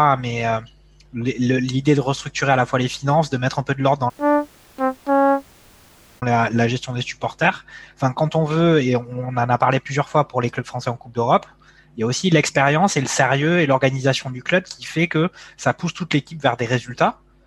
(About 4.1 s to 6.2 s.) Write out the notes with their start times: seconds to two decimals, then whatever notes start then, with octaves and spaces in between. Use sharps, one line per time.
4.22 D4
4.79 C4
5.08 C#4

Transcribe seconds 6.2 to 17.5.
la, la gestion des supporters. Enfin, quand on veut, et on en a parlé plusieurs fois pour les clubs français en Coupe d'Europe, il y a aussi l'expérience et le sérieux et l'organisation du club qui fait que ça pousse toute l'équipe vers des résultats.